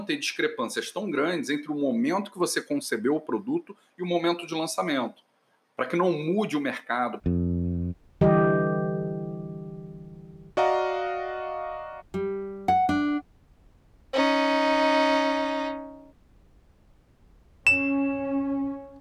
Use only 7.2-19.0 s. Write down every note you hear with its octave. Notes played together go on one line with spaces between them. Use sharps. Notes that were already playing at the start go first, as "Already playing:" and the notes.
F2
D3 E3 G3 G4 D#5
F#4 D5 D#5 F5 F#5 A#5
G3
F#5
D4
C#4 D#4
C#4 E7